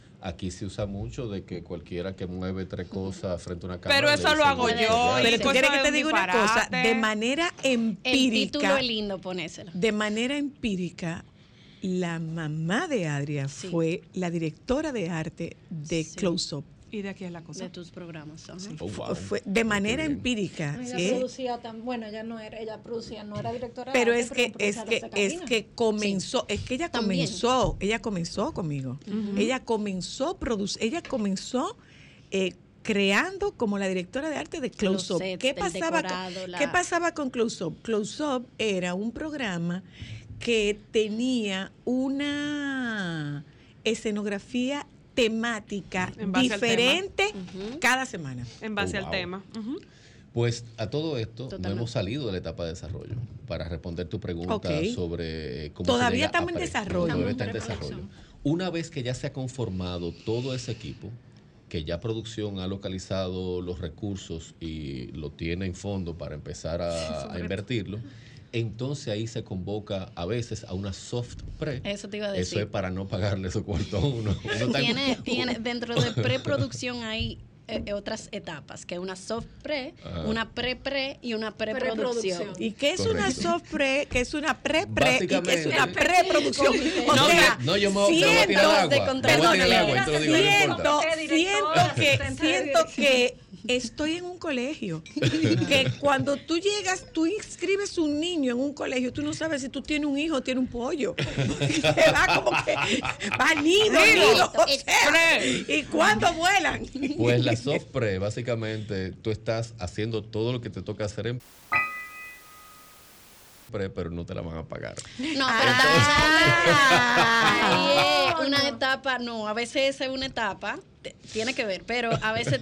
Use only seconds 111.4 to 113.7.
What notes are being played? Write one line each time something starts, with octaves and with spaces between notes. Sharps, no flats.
D#6 B6 D7 D#7